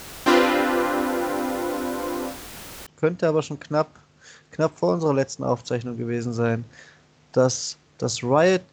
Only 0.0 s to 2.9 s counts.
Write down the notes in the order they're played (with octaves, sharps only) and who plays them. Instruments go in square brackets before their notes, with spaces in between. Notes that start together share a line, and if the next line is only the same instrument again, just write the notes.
[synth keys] C4 D4 F4 G4 B4